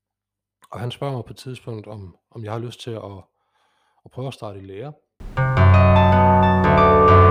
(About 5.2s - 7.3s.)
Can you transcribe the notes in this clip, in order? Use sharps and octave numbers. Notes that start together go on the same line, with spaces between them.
C3
F#2
D#5
A5
B3
A5
D2
D6
F#2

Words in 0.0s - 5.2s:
Og han spørger mig på et tidspunkt, om, om jeg har lyst til at, at prøve at starte i lære